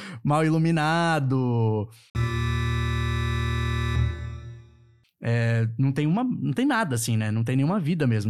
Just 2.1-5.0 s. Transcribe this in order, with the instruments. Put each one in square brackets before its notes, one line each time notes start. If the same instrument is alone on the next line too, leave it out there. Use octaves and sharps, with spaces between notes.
[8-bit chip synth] D#2 A#2